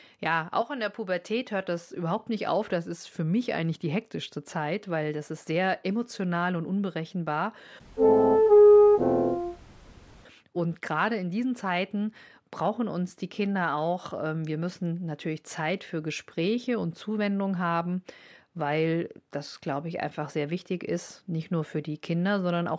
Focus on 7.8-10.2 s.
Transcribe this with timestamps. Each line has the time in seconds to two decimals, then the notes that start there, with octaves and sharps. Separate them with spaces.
7.99 A2 G#3 C4 A4
8.49 G#4
8.97 E2 B2 A3 C4 F4